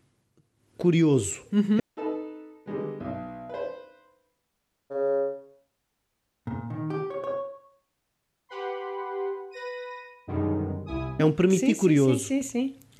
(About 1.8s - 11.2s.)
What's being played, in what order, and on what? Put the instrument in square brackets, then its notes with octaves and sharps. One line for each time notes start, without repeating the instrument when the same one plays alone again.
[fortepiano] D#4 A4 B4 A5
D3 G3 G#3 B3
B1
B4 C5
[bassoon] C#3
[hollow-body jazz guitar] A#2
D#3
G4
C#5
C#5
[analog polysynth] G4 B4 F#5 B5 C6
B4 A#6 D#7
F#2 B2 D3 D#3 G3 G#3
C2 E4 G#5 D#6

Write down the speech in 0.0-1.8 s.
curioso. Uhum.